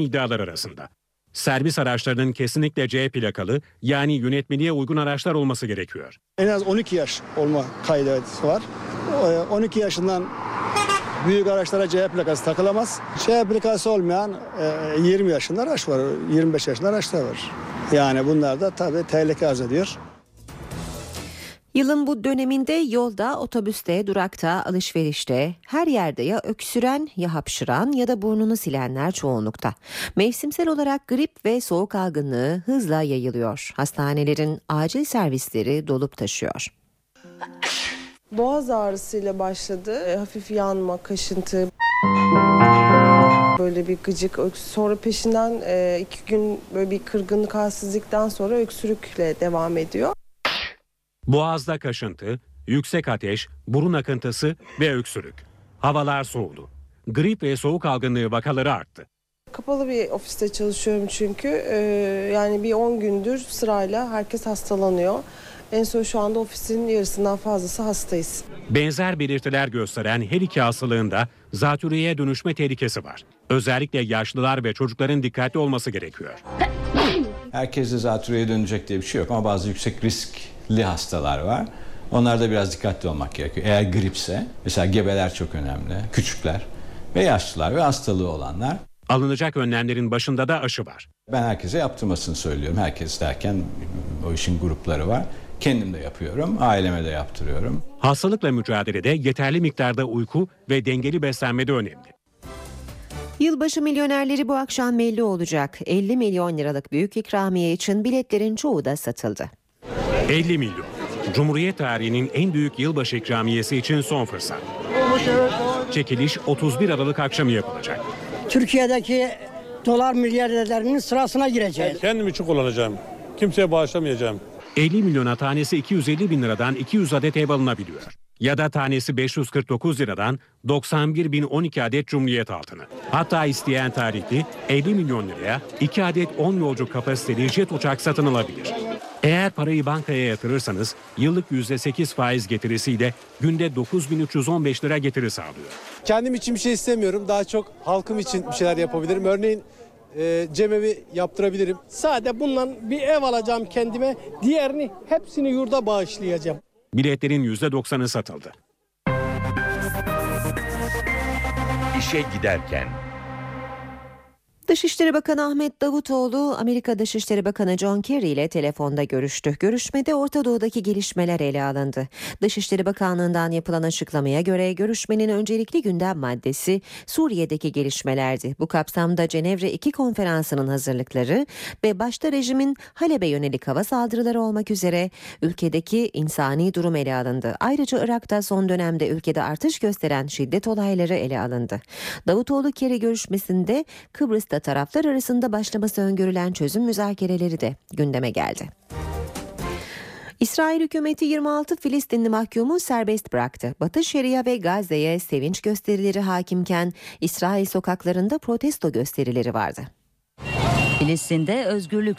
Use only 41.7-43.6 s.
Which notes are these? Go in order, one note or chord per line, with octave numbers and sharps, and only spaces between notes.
A#5
B5
G2 C6
E3 G3
A#2
G3 C4
C3